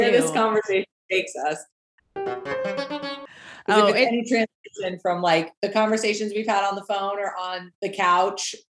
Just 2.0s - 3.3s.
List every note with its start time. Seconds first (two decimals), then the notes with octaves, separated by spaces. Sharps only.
2.16 G4
2.26 B2 F#4
2.45 C#3
2.51 C5
2.64 G3
2.77 C#4
2.90 D4
3.02 C#4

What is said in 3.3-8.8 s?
Oh, it, any transition from like the conversations we've had on the phone or on the couch